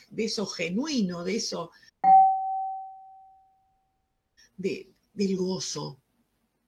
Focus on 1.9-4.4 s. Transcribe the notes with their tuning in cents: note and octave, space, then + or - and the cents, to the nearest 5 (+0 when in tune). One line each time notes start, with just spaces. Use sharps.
G5 -35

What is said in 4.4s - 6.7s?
de, del gozo.